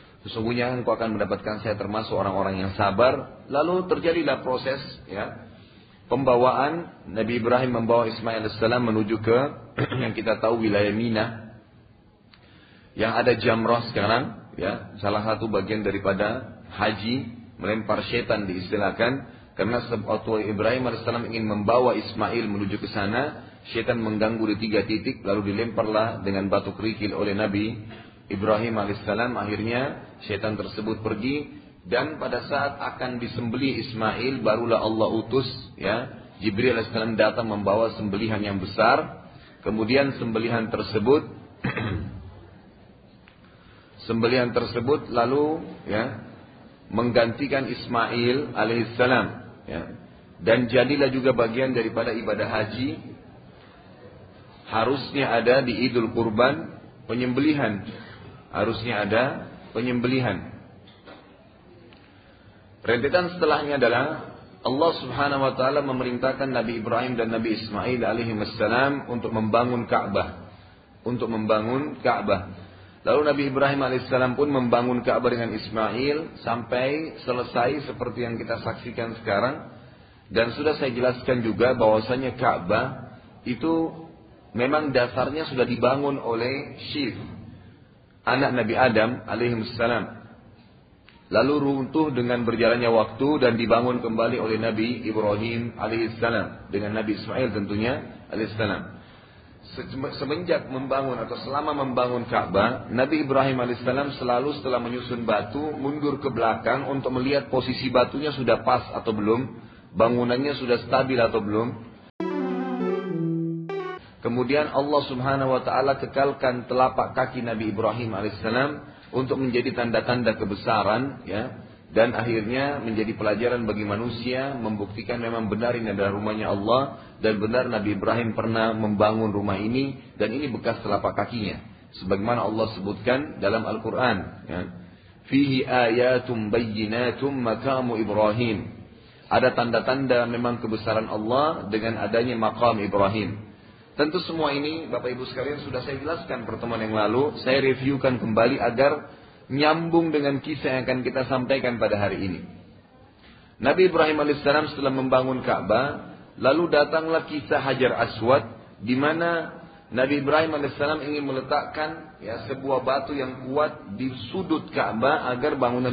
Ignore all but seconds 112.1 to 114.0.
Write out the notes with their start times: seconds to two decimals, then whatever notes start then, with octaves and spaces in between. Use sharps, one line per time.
112.20 F#3 E4
112.30 D4
112.40 C4
112.50 B3
112.60 C4
112.70 B3
112.80 F#3 A4
112.89 G4
113.09 E3
113.69 G4
113.80 F#4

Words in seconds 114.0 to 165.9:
Kemudian Allah Subhanahu wa taala kekalkan telapak kaki Nabi Ibrahim alaihissalam untuk menjadi tanda-tanda kebesaran ya dan akhirnya menjadi pelajaran bagi manusia membuktikan memang benar ini adalah rumahnya Allah dan benar Nabi Ibrahim pernah membangun rumah ini dan ini bekas telapak kakinya. Sebagaimana Allah sebutkan dalam Al-Qur'an ya. Fihi ayatum bayyinatum makamu Ibrahim. Ada tanda-tanda memang kebesaran Allah dengan adanya makam Ibrahim. Tentu semua ini Bapak Ibu sekalian sudah saya jelaskan pertemuan yang lalu. Saya reviewkan kembali agar nyambung dengan kisah yang akan kita sampaikan pada hari ini. Nabi Ibrahim alaihissalam setelah membangun Ka'bah, lalu datanglah kisah Hajar Aswad, di mana Nabi Ibrahim alaihissalam ingin meletakkan ya sebuah batu yang kuat di sudut Ka'bah agar bangunan